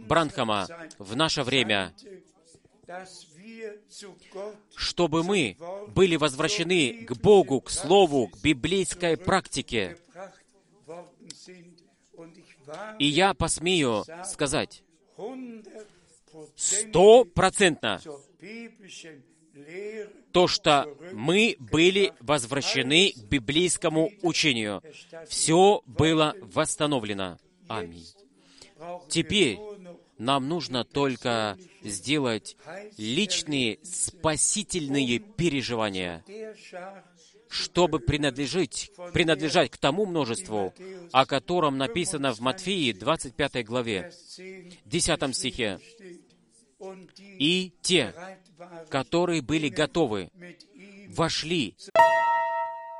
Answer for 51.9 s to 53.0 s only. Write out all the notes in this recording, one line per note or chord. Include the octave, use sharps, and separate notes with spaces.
E5 A#5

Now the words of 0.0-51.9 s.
Бранхама в наше время, чтобы мы были возвращены к Богу, к Слову, к библейской практике. И я посмею сказать, стопроцентно то, что мы были возвращены к библейскому учению. Все было восстановлено. Аминь. Теперь нам нужно только сделать личные спасительные переживания, чтобы принадлежать, принадлежать к тому множеству, о котором написано в Матфеи 25 главе, 10 стихе. И те, которые были готовы, вошли